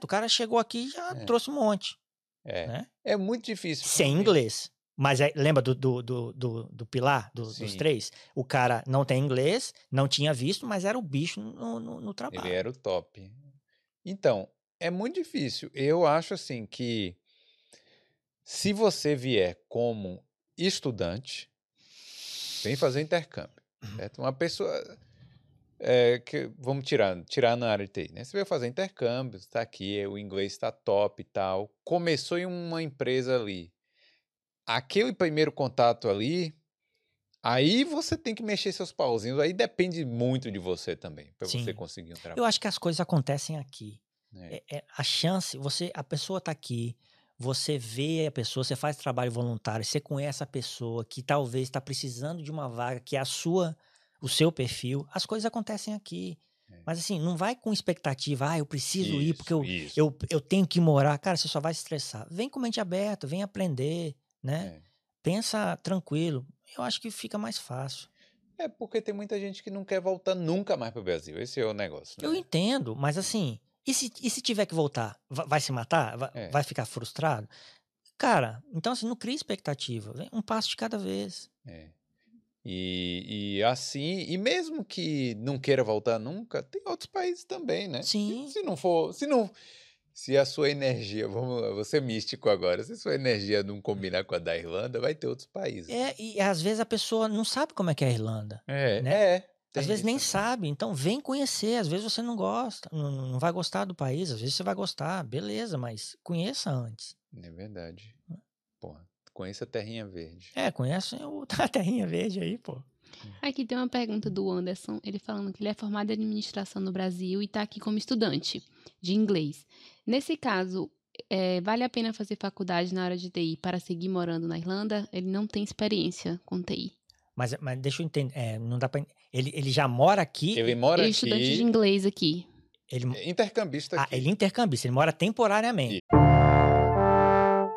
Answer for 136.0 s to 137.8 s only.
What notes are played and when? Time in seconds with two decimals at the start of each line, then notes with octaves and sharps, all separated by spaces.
136.13 D#1 D2 D3 F5
136.96 G3 A4